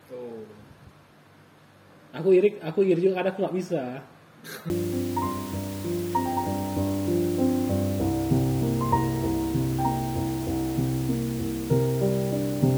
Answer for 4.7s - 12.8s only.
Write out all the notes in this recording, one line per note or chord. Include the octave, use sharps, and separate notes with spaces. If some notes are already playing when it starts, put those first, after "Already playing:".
Already playing: G2 F3
C4
A#5
G2 C6
G2
F3
C4 A#5
G5
A#5
G2
G2
F3
C4
G2
C2
C3
A#3
C6
C2 A#5
C2
C3
G5
A#3 A#5
C2
C2
C3
A#3
C2
C3 A#4
G3
D4
C3